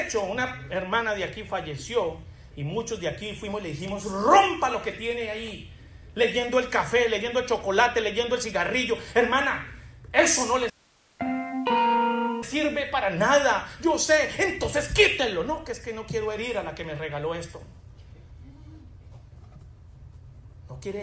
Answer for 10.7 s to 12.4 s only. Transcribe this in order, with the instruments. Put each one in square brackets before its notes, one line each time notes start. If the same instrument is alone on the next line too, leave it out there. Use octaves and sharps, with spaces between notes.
[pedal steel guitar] C4 F5
[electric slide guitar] A#3 B4 [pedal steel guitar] A#5